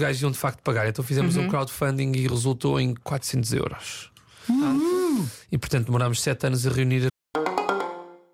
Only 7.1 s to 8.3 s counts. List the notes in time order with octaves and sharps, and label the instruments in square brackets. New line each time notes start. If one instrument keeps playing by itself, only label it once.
[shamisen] D#3
F#3
G#4
G3
F3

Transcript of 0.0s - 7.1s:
gajos iam de facto pagar. Então fizemos Uhum. um crowdfunding e resultou em 400 euros. E portanto demorámos 7 anos a reunir a